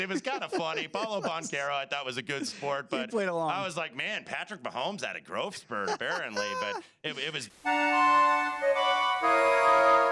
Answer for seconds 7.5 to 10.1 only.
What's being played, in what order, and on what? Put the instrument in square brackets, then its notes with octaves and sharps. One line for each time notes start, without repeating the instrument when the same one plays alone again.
[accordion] D4 F#5 A5 [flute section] A#5
[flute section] C6
[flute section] C#5 [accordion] D#5
[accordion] F#5 D6 [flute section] B5 C#6
[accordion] E4 A#4 C#5 [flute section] F5 D#6